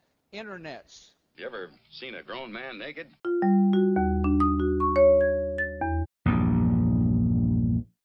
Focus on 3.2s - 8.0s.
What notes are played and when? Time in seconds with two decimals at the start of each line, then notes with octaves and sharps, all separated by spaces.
3.25 F4
3.42 G3
3.73 F#4
3.96 D#2
4.24 D4
4.40 D#6
4.60 F#4
4.80 C#6
4.96 C#5
5.21 G#6
5.58 A6
5.81 E2
6.26 A#1 E2 G2